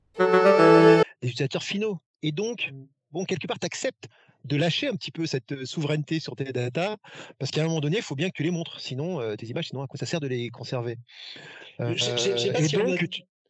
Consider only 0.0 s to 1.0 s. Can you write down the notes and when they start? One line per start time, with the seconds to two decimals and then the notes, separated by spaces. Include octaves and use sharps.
0.19 F#3 A4
0.33 F#3
0.45 G3
0.58 E3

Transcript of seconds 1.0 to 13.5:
des utilisateurs finaux. Et donc bon, quelque part, tu acceptes de lâcher un petit peu cette euh, souveraineté sur tes data, parce qu'à un moment donné, il faut bien que tu les montres, sinon euh, tes images, sinon à quoi ça sert de les conserver? Euh, donc, tu,